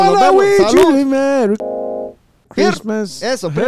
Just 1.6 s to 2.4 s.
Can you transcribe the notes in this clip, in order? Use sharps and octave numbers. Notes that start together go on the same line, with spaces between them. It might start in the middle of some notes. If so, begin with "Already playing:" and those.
Already playing: A#2 G#3 C4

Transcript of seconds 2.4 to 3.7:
Christmas. Eso, primo.